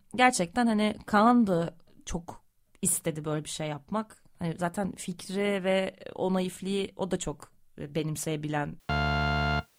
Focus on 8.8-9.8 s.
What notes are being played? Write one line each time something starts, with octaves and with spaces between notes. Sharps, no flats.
D2 F5